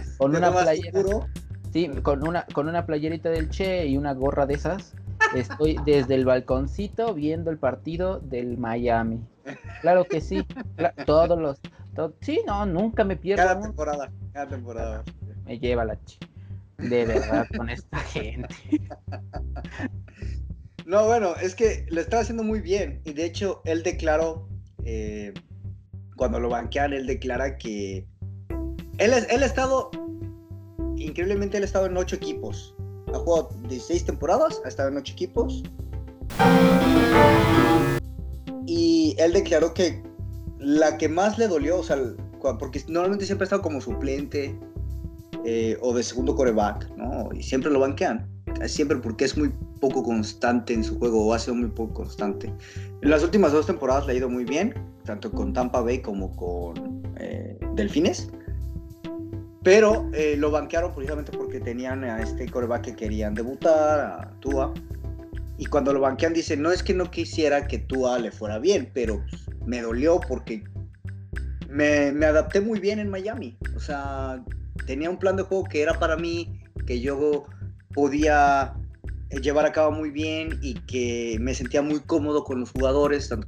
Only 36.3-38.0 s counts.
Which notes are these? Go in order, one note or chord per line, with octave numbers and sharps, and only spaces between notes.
B1 F3 F#3 C4 A#4 G5
F#1 E3 C4 E4
E3 A#3
F#1 C2 A2 A4 D5
A#2
C#3